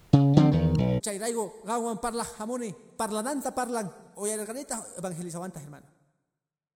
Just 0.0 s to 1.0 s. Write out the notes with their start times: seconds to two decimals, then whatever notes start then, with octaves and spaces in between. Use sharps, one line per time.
0.13 C#3
0.37 D3 F3 G3 C4
0.51 E2 D#3
0.78 B1